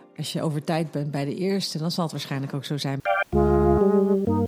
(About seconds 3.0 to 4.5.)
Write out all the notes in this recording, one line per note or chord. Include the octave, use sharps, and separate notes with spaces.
D5 F5 G5
D2 G#3 F4
G3
G2 A#3 D#4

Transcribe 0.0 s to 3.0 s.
Als je over tijd bent bij de eerste, dan zal het waarschijnlijk ook zo zijn